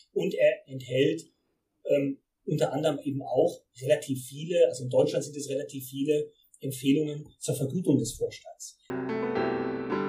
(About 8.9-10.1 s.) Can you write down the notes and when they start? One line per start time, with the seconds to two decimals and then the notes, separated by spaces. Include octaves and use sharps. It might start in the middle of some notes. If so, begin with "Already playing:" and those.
Already playing: C2 C3 F#3
9.09 A3
9.22 B3
9.35 C2 C3 F#3 E4 G4
9.90 D3 G3